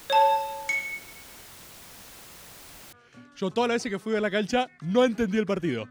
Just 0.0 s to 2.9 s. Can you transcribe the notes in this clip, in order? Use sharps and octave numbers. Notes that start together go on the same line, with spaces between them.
C#5 A5
C#7